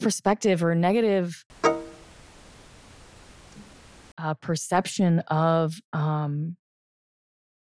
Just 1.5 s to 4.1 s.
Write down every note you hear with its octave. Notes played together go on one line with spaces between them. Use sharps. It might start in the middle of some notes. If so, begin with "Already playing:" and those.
E4 A#4 D#5 F#5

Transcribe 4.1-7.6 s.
uh, perception of um